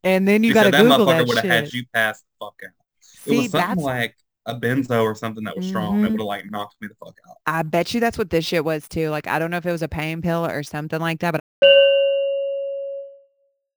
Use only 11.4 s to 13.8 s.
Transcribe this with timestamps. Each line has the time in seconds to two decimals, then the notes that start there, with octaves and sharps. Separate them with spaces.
11.62 C#5 F7 F#7